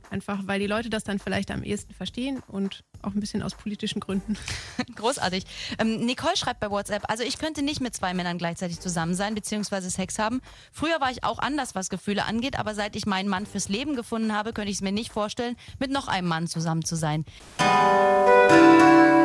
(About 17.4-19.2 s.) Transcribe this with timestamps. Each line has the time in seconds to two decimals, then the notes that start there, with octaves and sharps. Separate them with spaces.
17.59 G3 G#3 B3
18.26 B4
18.49 D3 E4 F4 A4
18.79 F#4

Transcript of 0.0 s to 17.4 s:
Einfach weil die Leute das dann vielleicht am ehesten verstehen und auch ein bisschen aus politischen Gründen. Großartig. Ähm, Nicole schreibt bei WhatsApp, also ich könnte nicht mit zwei Männern gleichzeitig zusammen sein bzw. Sex haben. Früher war ich auch anders, was Gefühle angeht, aber seit ich meinen Mann fürs Leben gefunden habe, könnte ich es mir nicht vorstellen, mit noch einem Mann zusammen zu sein.